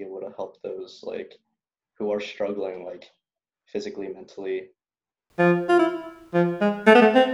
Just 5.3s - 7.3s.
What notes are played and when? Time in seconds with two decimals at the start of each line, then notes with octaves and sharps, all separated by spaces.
5.39 F3
5.69 F4
5.79 E4
6.34 F3
6.61 G#3
6.87 A3
6.95 B3
7.02 A3
7.15 C4